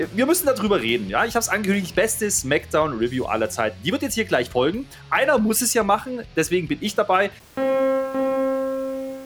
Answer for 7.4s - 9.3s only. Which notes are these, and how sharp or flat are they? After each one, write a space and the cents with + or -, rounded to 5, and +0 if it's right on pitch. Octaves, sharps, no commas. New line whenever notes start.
C4 +30
C4 +30